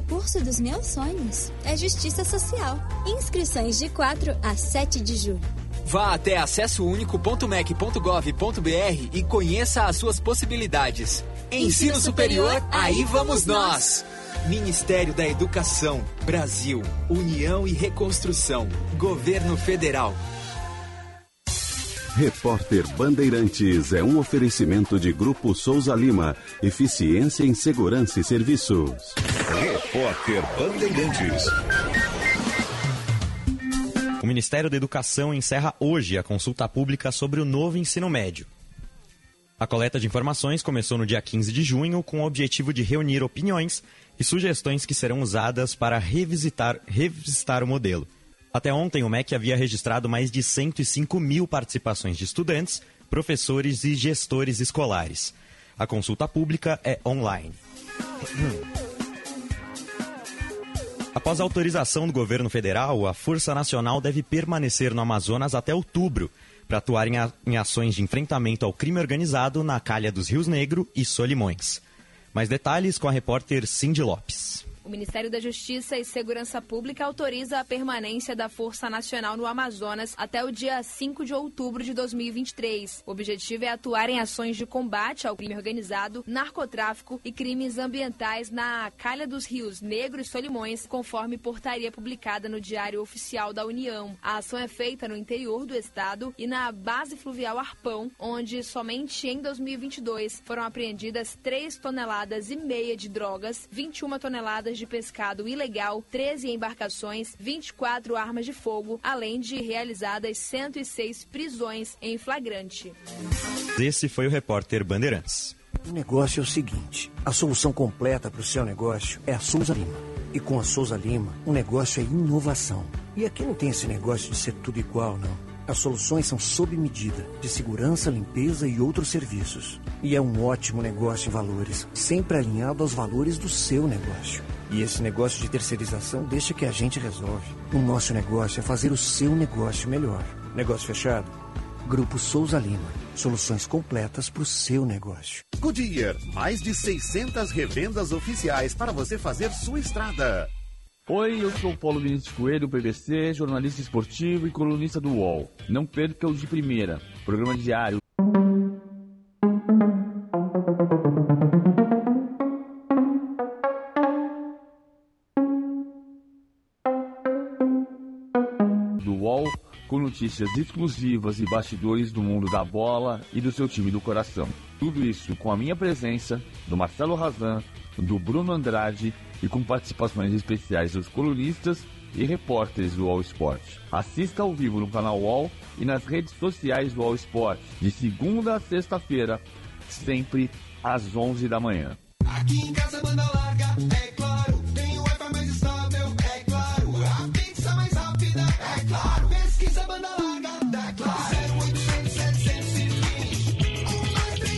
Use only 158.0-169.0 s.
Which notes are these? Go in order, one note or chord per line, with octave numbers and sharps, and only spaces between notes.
G3
G#3
G3
G#3
A3
G#3
G3
F3
F#3
F#3
F3
F3
E3
D3
D#3
D3
D#3
F3
F#3
A#3
A#3
B3
C4
C#4
C#4
C4
C#4
B3
C#4
D4
C#4
D4
C#4
C4
C4
C#4
C4
B3
G#3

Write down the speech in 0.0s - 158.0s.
curso dos meus sonhos. É Justiça Social. Inscrições de 4 a 7 de julho. Vá até acessounico.mec.gov.br e conheça as suas possibilidades. Ensino, Ensino superior, superior, aí vamos nós. Ministério da Educação, Brasil, União e Reconstrução, Governo Federal. Repórter Bandeirantes é um oferecimento de Grupo Souza Lima. Eficiência em Segurança e Serviços. Repórter Bandeirantes. O Ministério da Educação encerra hoje a consulta pública sobre o novo ensino médio. A coleta de informações começou no dia 15 de junho com o objetivo de reunir opiniões e sugestões que serão usadas para revisitar, revisitar o modelo. Até ontem, o MEC havia registrado mais de 105 mil participações de estudantes, professores e gestores escolares. A consulta pública é online. Após autorização do governo federal, a Força Nacional deve permanecer no Amazonas até outubro para atuar em, a, em, ações de enfrentamento ao crime organizado na calha dos Rios Negro e Solimões. Mais detalhes com a repórter Cindy Lopes. O Ministério da Justiça e Segurança Pública autoriza a permanência da Força Nacional no Amazonas até o dia 5 de outubro de 2023. O objetivo é atuar em ações de combate ao crime organizado, narcotráfico e crimes ambientais na calha dos rios Negro e Solimões, conforme portaria publicada no Diário Oficial da União. A ação é feita no interior do estado e na base fluvial Arpão, onde somente em 2022 foram apreendidas 3 toneladas e meia de drogas, 21 toneladas de pescado ilegal, 13 embarcações, 24 armas de fogo, além de realizadas 106 prisões em flagrante. Esse foi o repórter Bandeirantes. O negócio é o seguinte: a solução completa para o seu negócio é a Souza Lima. E com a Souza Lima, o negócio é inovação. E aqui não tem esse negócio de ser tudo igual, não. As soluções são sob medida, de segurança, limpeza e outros serviços. E é um ótimo negócio em valores, sempre alinhado aos valores do seu negócio. E esse negócio de terceirização deixa que a gente resolve. O nosso negócio é fazer o seu negócio melhor. Negócio fechado? Grupo Souza Lima. Soluções completas para o seu negócio. Goodyear, mais de 600 revendas oficiais para você fazer sua estrada. Oi, eu sou Paulo Vinícius Coelho, PVC, jornalista esportivo e colunista do UOL. Não perca o de primeira, programa diário